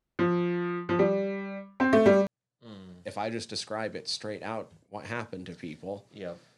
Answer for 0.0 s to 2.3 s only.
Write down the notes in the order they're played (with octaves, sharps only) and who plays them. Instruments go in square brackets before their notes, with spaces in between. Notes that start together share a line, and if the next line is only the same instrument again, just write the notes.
[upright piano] F3
F3
G3
C4
A3
G3